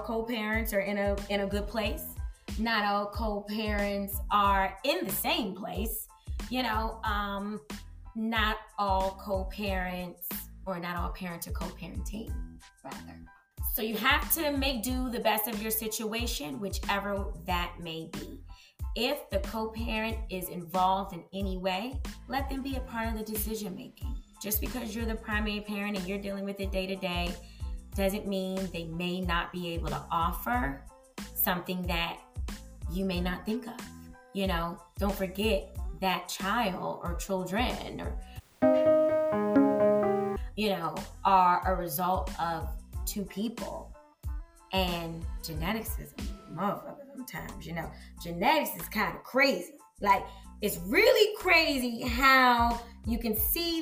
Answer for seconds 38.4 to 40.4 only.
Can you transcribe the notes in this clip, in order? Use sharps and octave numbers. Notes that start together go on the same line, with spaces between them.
C4 D#4
D#4
D#4
G#3
G#3 C#4
G#3
G4